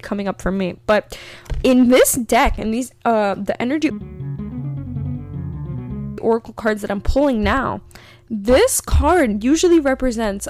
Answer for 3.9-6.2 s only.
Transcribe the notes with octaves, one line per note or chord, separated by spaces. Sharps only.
G#3
D2 F#3
C#3
D2 G#3
B3
C#3
D4
F#1 C#4
B3
F2 C#3 A3
B3
F#1 D3
F2 C#3 F3
C#2 D3
F3
B2
F#3
C#2 G#3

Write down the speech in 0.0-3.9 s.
coming up for me. But in this deck and these uh, the energy